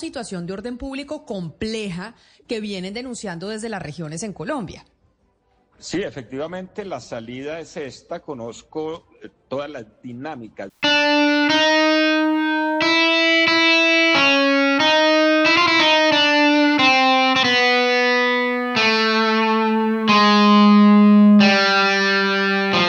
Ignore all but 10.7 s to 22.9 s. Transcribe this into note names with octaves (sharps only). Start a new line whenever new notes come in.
D4
D#4
E4
E4
C#4
D#4
E4
F4
E4
D#4
D4
C4
C4
B3
A3
G#3
G3
F3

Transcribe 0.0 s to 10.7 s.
situación de orden público compleja que vienen denunciando desde las regiones en Colombia? Sí, efectivamente, la salida es esta. Conozco todas las dinámicas